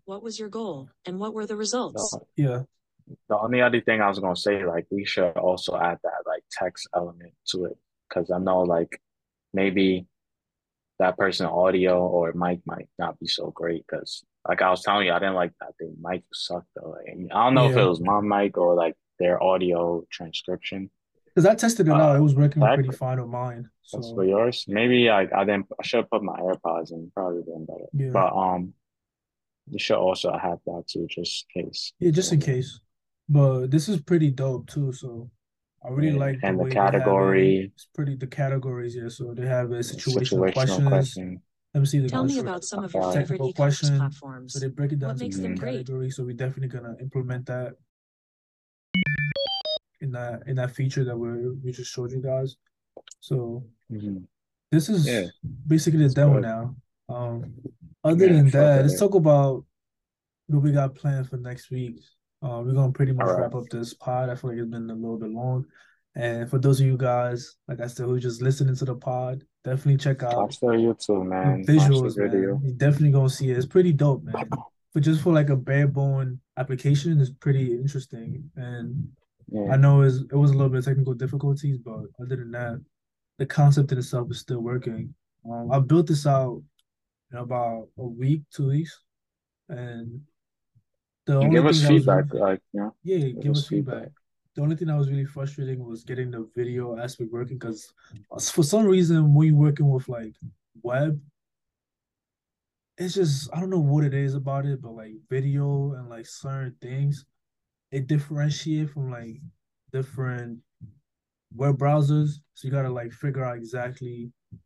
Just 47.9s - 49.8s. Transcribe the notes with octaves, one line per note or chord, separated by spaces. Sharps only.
F#3
D3
D3
C#5
G5
D#5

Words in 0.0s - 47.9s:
What was your goal, and what were the results? yeah the only other thing I was gonna say, like, we should also add that like text element to it because I know like maybe that person audio or mic might not be so great because like I was telling you, I didn't like that thing. Mic sucked though. Like, I don't know yeah. if it was my mic or like their audio transcription. Because I tested it uh, out, it was working that, pretty fine with mine. So. That's for yours. Maybe I I didn't. I should have put my AirPods in. Probably been better. Yeah. But um, you should also have that too, just in case. Yeah, just in case. But this is pretty dope too. So I really yeah, like the and the category. It. It's pretty the categories, yeah. So they have a situational, situational questions. Question. Let me see the Tell me about some of your favorite e-commerce platforms. So they break it down what makes them great? categories. So we're definitely gonna implement that